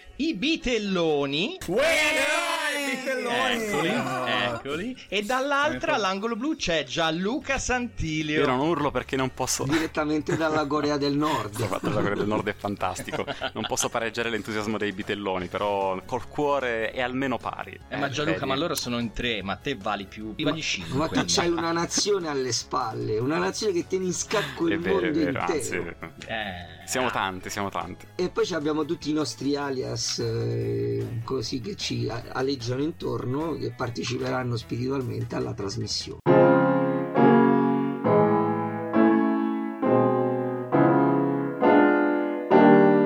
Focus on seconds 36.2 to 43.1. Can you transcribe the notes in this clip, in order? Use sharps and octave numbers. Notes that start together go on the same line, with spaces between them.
C#3 F3 G#3 C4 F4
C#3 F#3 A#3 C#4
A2 E3 G#3
A3 C#4 E4
B2 G#3 C4
C#3 F3 G#3 B3 E4
G#3 B3 D4 F4
D#3 G3 A#3 D4 G4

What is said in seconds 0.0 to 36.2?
i bitelloni. Eccoli, eccoli. E dall'altra all'angolo blu c'è Gianluca Santilio. Io non urlo perché non posso. Direttamente dalla Corea del Ho Nord. fatto la Corea del Nord è fantastico. Non posso pareggiare l'entusiasmo dei bitelloni, però col cuore è almeno pari. Eh, ma Eh, Gianluca, vedi? ma loro sono in tre, ma te vali più. Vali cinque. Ma tu c'hai una nazione alle spalle, una nazione che tiene in scacco È il vero, è mondo vero, anzi, intero. Eh, siamo tanti, siamo tanti. E poi ci abbiamo tutti i nostri alias eh, così che ci aleggiano intorno che parteciperanno spiritualmente alla trasmissione.